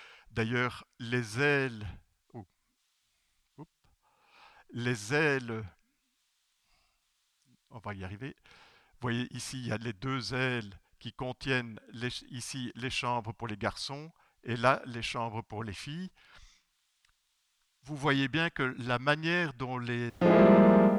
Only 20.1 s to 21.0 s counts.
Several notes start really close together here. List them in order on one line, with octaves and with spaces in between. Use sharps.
F3 G#3 E4 A#3 G3